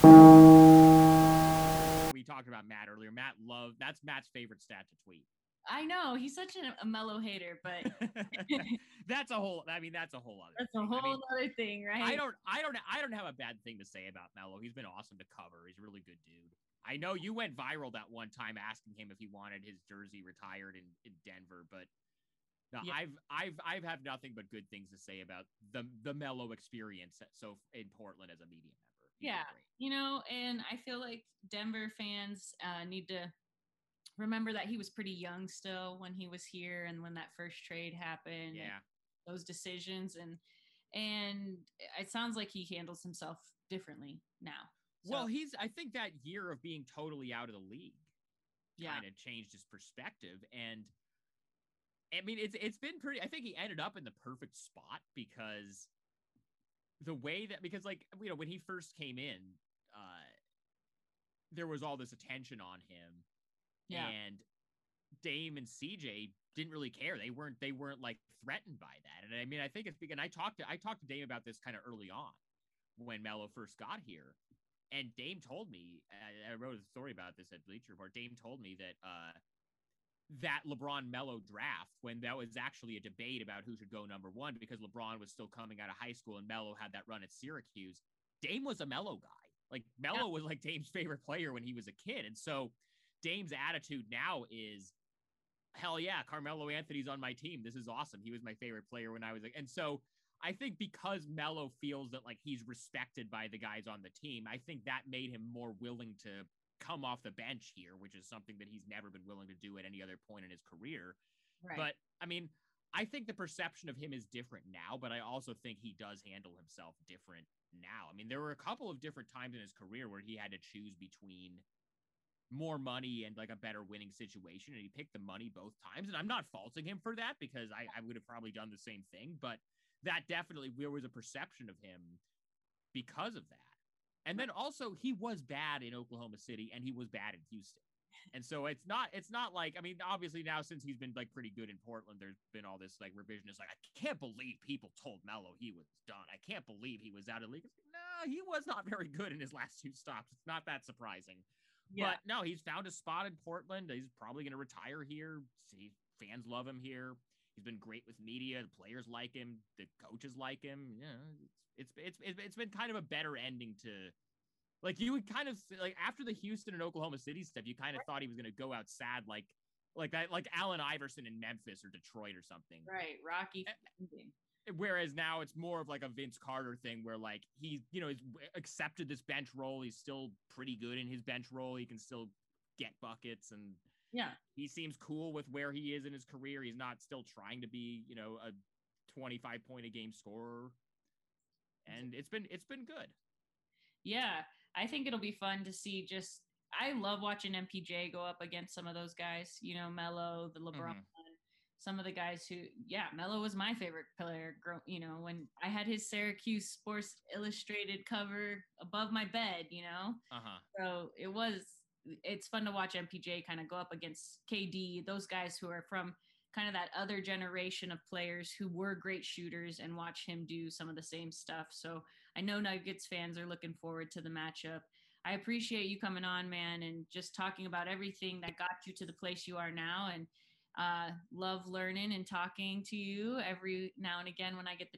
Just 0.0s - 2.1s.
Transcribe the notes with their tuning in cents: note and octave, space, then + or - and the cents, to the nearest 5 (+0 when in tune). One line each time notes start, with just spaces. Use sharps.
D#3 +40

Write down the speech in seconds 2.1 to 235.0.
We talked about Matt earlier. Matt love that's Matt's favorite stat to tweet. I know he's such a, a Melo hater, but that's a whole. I mean, that's a whole other. That's thing. a whole I mean, other thing, right? I don't, I don't, I don't have a bad thing to say about Melo. He's been awesome to cover. He's a really good dude. I know you went viral that one time asking him if he wanted his jersey retired in, in Denver, but no, yeah. I've I've I've had nothing but good things to say about the the Melo experience so in Portland as a media member. Yeah, you know, and I feel like Denver fans uh, need to remember that he was pretty young still when he was here and when that first trade happened. Yeah, those decisions and and it sounds like he handles himself differently now. So. Well, he's I think that year of being totally out of the league yeah. kind of changed his perspective and I mean, it's it's been pretty. I think he ended up in the perfect spot because the way that because like you know when he first came in, uh, there was all this attention on him, yeah. and Dame and CJ didn't really care. They weren't they weren't like threatened by that. And I mean, I think it's because I talked to I talked to Dame about this kind of early on when Melo first got here. And Dame told me, I, I wrote a story about this at Bleacher Report. Dame told me that uh, that LeBron Melo draft when that was actually a debate about who should go number one because LeBron was still coming out of high school and Melo had that run at Syracuse. Dame was a Melo guy. Like Melo yeah. was like Dame's favorite player when he was a kid. And so Dame's attitude now is hell yeah, Carmelo Anthony's on my team. This is awesome. He was my favorite player when I was like, and so I think because Melo feels that like he's respected by the guys on the team, I think that made him more willing to come off the bench here, which is something that he's never been willing to do at any other point in his career. Right. But I mean, I think the perception of him is different now, but I also think he does handle himself different now. I mean, there were a couple of different times in his career where he had to choose between more money and like a better winning situation. And he picked the money both times. And I'm not faulting him for that because I, I would have probably done the same thing. But that definitely there was a perception of him because of that. And then also he was bad in Oklahoma City and he was bad in Houston. And so it's not it's not like I mean obviously now since he's been like pretty good in Portland there's been all this like revisionist like I can't believe people told Melo he was done. I can't believe he was out of league. No, he was not very good in his last two stops. It's not that surprising. Yeah. But no, he's found a spot in Portland. He's probably going to retire here. See, fans love him here. He's been great with media. The players like him. The coaches like him. Yeah, it's it's it's it's been kind of a better ending to. Like you would kind of like after the Houston and Oklahoma City stuff, you kind of thought he was going to go out sad, like like that, like Allen Iverson in Memphis or Detroit or something. right. Rocky. Eh, Whereas now it's more of like a Vince Carter thing where like he, you know, he's accepted this bench role. He's still pretty good in his bench role. He can still get buckets and Yeah. he seems cool with where he is in his career. He's not still trying to be, you know, a 25 point a game scorer. And it's been it's been good. Yeah. I think it'll be fun to see just I love watching MPJ go up against some of those guys, you know, Melo, the LeBron, Mhm. some of the guys who, yeah, Melo was my favorite player. You know, when I had his Syracuse Sports Illustrated cover above my bed, you know, Uh-huh. so it was, it's fun to watch MPJ kind of go up against KD, those guys who are from kind of that other generation of players who were great shooters and watch him do some of the same stuff. So I know Nuggets fans are looking forward to the matchup. I appreciate you coming on, man, and just talking about everything that got you to the place you are now. And uh, love learning and talking to you every now and again when I get the